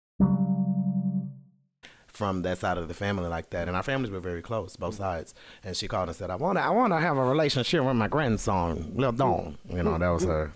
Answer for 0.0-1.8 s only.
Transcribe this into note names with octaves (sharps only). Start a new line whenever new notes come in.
C#3 F#3 G3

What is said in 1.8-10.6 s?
from that side of the family like that, and our families were very close, both sides. And she called and said, "I want to, I want to have a relationship with my grandson, Lil Don." You know, that was her.